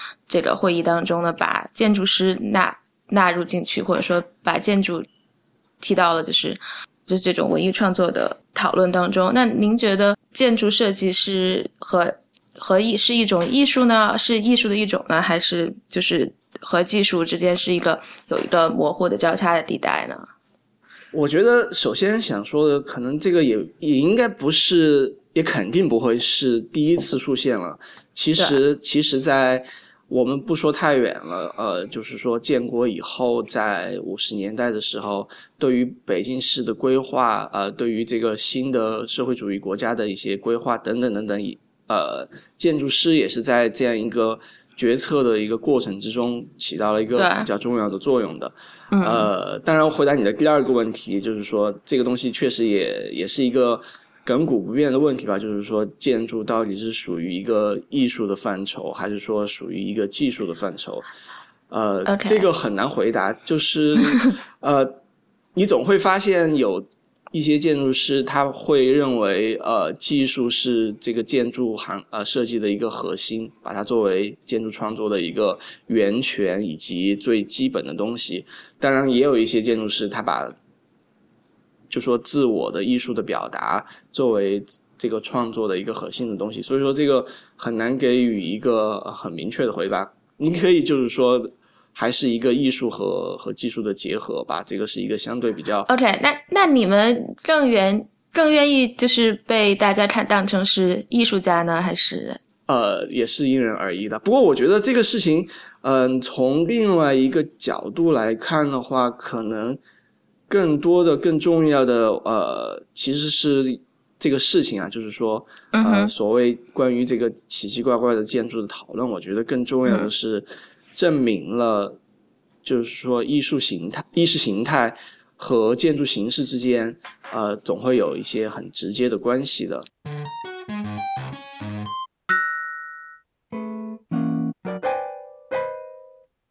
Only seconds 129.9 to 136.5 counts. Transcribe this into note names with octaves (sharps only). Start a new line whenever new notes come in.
D3
A#5
F#4
G#3
G#2
G5
C2
C#4
G#2
C6
E6 F#6 A#6
A3 G#4 B4
E3 A#3 C#4 D5 F5 F#5
F#3 A#4 D5
B4 C5 D5 F5 G5 G#5
B4 C5 D#5 G5 B5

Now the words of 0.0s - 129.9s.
这个会议当中呢，把建筑师纳纳入进去，或者说把建筑提到了，就是就这种文艺创作的讨论当中。那您觉得建筑设计师和和艺是一种艺术呢？是艺术的一种呢？还是就是和技术之间是一个有一个模糊的交叉的地带呢？我觉得首先想说的，可能这个也也应该不是，也肯定不会是第一次出现了。其实，其实，在我们不说太远了，呃，就是说建国以后，在五十年代的时候，对于北京市的规划，呃，对于这个新的社会主义国家的一些规划等等等等，呃，建筑师也是在这样一个。决策的一个过程之中，起到了一个比较重要的作用的。呃，当然，回答你的第二个问题，就是说这个东西确实也也是一个亘古不变的问题吧？就是说，建筑到底是属于一个艺术的范畴，还是说属于一个技术的范畴？呃，这个很难回答。就是呃，你总会发现有。一些建筑师他会认为，呃，技术是这个建筑行呃设计的一个核心，把它作为建筑创作的一个源泉以及最基本的东西。当然，也有一些建筑师他把就说自我的艺术的表达作为这个创作的一个核心的东西。所以说，这个很难给予一个很明确的回答。你可以就是说。还是一个艺术和和技术的结合吧，这个是一个相对比较。OK，那那你们更愿更愿意就是被大家看当成是艺术家呢，还是？呃，也是因人而异的。不过我觉得这个事情，嗯，从另外一个角度来看的话，可能更多的、更重要的，呃，其实是这个事情啊，就是说，呃，所谓关于这个奇奇怪怪的建筑的讨论，我觉得更重要的是。证明了，就是说，艺术形态、意识形态和建筑形式之间，呃，总会有一些很直接的关系的。